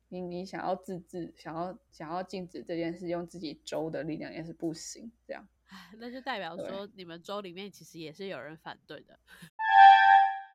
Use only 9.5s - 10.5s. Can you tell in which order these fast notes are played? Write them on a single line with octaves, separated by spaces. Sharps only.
A5 G#6 G5 A#6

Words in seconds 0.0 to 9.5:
你你想要自治，想要想要禁止这件事，用自己州的力量也是不行。这样，那就代表说你们州里面其实也是有人反对的。